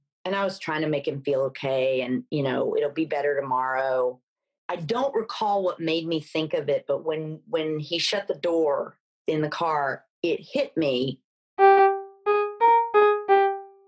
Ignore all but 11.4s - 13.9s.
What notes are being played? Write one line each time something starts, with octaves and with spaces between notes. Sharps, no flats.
G4
G#4
A#4
G#4
G4